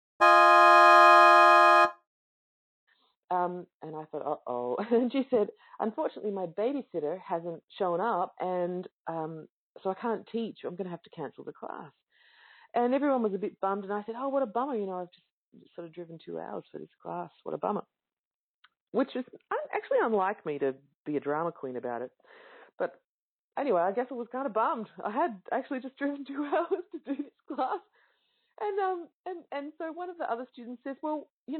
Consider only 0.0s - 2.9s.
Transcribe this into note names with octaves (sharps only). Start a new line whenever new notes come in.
F4 D#5 G#5